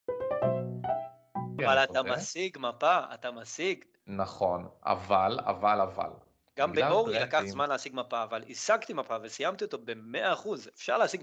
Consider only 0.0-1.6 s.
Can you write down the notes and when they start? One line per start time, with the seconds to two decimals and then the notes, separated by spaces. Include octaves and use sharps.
0.08 B4
0.20 C5
0.31 D5
0.42 B2 F#3 C5 E5
0.84 F#5
0.89 E5 G5
1.35 B2 F#3 G5 B5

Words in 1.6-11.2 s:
אבל אתה חוזר. משיג מפה, אתה משיג. נכון, אבל, אבל, אבל. גם ב Ori לקח טרנדים- זמן להשיג מפה, אבל השגתי מפה וסיימתי אותו ב-100%, אפשר להשיג